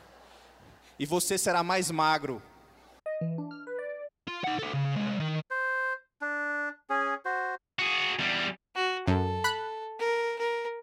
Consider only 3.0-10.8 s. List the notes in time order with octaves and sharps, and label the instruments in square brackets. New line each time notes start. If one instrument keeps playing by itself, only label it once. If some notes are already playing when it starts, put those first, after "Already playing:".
[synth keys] D#5
E3
D4
F6
B4
D5
[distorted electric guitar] F4
D#4 F#5
F#4 A4
C#3
C2 G#3
D#3 D#4
[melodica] C5
D4
C#4 G#4
F#4 C5
[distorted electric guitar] F#4 G#4
E2 G3
[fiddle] F#4
[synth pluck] F#2 [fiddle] A4
[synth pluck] B5 F#6
[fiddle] A#4
A#4